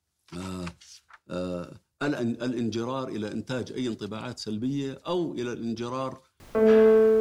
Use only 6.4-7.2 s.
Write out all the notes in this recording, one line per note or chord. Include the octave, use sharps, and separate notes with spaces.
A3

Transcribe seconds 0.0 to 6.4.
آه، آه، الانجرار إلى إنتاج أي انطباعات سلبية أو إلى الانجرار